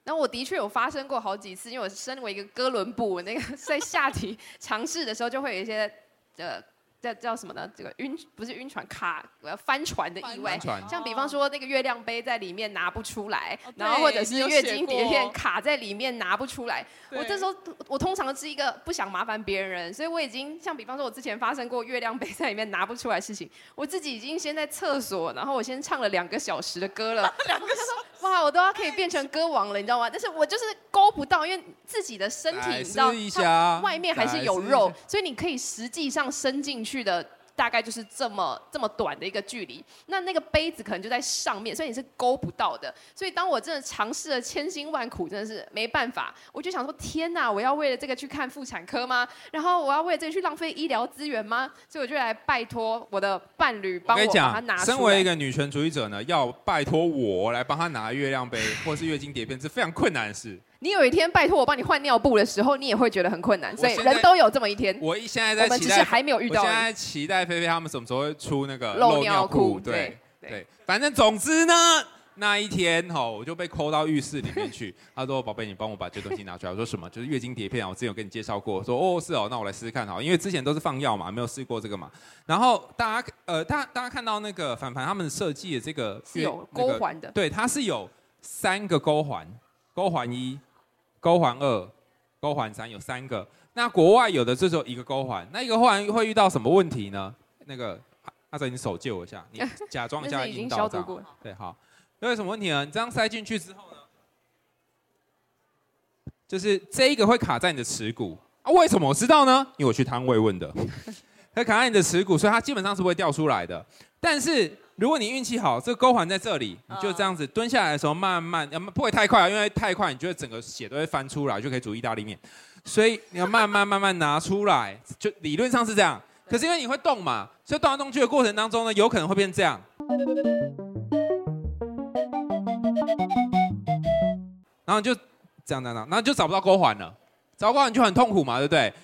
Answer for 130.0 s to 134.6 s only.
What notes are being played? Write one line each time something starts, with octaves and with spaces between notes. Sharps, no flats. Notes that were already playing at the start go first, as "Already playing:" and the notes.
Already playing: D4
B3 D5
C#5
D#4 C5
C#5
A#3 D5
C#3
G3
A2
D4 D#5
F#4
D#3
D2
A#3
C#4
B3 D#5
D4 G5
G3 E5
A#3 F5
A#3 E5
D#5
D4
E5
F#3 F#5
G5
B3 F#5
F#3 F#5
G#2
D#3 F5
C2 E5
F#3